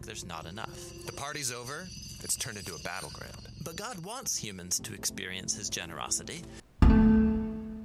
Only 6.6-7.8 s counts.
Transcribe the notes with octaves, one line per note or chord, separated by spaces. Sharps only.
B3
A3